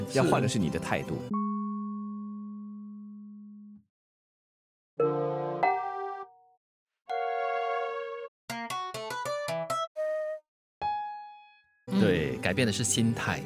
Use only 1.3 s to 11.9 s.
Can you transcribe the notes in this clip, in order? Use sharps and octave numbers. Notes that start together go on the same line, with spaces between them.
G#3 C#6
D3 F3 A#4
G4 F#5 A#5
A#4 C#5 F5 F#5
A#3
F#4
A3
B4
D5
E3
E5
D#5
G#5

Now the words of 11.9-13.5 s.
对，改变的是心态。